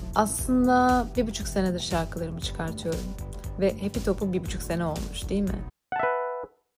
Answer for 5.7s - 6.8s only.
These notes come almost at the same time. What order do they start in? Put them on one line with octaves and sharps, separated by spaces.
F#5 A5 E5 B4